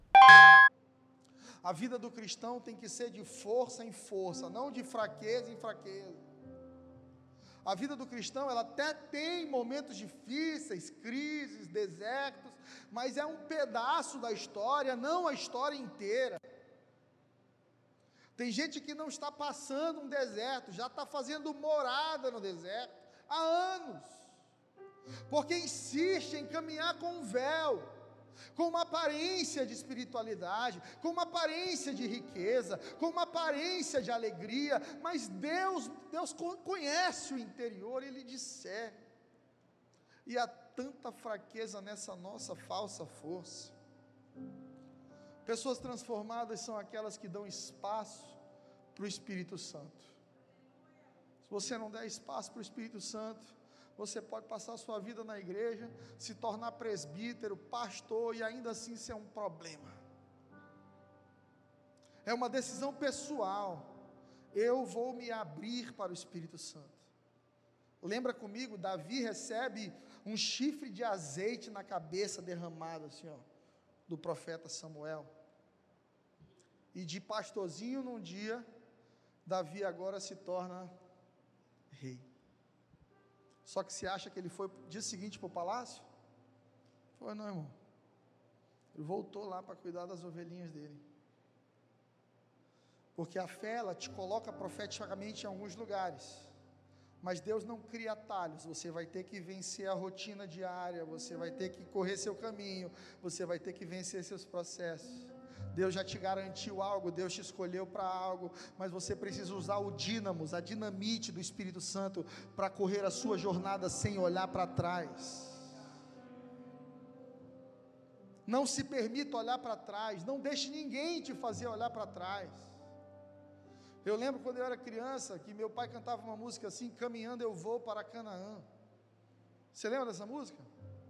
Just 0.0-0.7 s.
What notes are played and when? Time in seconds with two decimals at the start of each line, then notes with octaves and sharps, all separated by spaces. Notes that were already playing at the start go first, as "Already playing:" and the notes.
0.15 G5
0.22 C6
0.29 G#6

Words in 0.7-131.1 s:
A vida do cristão tem que ser de força em força, não de fraqueza em fraqueza. A vida do cristão, ela até tem momentos difíceis, crises, desertos, mas é um pedaço da história, não a história inteira. Tem gente que não está passando um deserto, já está fazendo morada no deserto há anos, porque insiste em caminhar com um véu, com uma aparência de espiritualidade, com uma aparência de riqueza, com uma aparência de alegria, mas Deus, Deus conhece o interior, Ele discerne. E há tanta fraqueza nessa nossa falsa força. Pessoas transformadas são aquelas que dão espaço para o Espírito Santo. Se você não der espaço para o Espírito Santo, você pode passar a sua vida na igreja, se tornar presbítero, pastor e ainda assim ser um problema. É uma decisão pessoal. Eu vou me abrir para o Espírito Santo. Lembra comigo, Davi recebe um chifre de azeite na cabeça derramado assim, ó do profeta Samuel. E de pastorzinho num dia, Davi agora se torna rei. Só que se acha que ele foi dia seguinte para o palácio? Foi não, irmão. Ele voltou lá para cuidar das ovelhinhas dele. Porque a fé, ela te coloca profeticamente em alguns lugares. Mas Deus não cria atalhos, você vai ter que vencer a rotina diária, você vai ter que correr seu caminho, você vai ter que vencer seus processos. Deus já te garantiu algo, Deus te escolheu para algo, mas você precisa usar o dínamos, a dinamite do Espírito Santo para correr a sua jornada sem olhar para trás. Não se permita olhar para trás, não deixe ninguém te fazer olhar para trás. Eu lembro quando eu era criança que meu pai cantava uma música assim: Caminhando eu vou para Canaã. Você lembra dessa música?